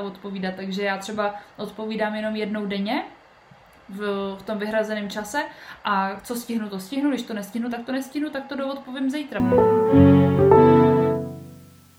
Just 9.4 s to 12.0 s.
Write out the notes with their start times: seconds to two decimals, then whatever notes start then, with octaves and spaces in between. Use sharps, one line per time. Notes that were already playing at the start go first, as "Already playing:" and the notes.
Already playing: A2 F#3 B3
9.52 B4
9.58 A4
9.88 F#2 C#3 F#3 C#4
10.39 G4
10.51 F#2 C#3 E3 B3 E4 A4